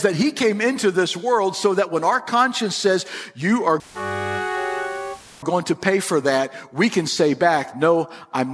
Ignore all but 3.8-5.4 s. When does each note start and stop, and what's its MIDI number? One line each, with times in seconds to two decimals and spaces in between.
3.96 4.36 43
3.96 5.10 66
3.96 4.86 68
3.96 4.36 74
4.54 5.12 67
4.54 5.12 73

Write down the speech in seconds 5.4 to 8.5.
going to pay for that, we can say back, no, I'm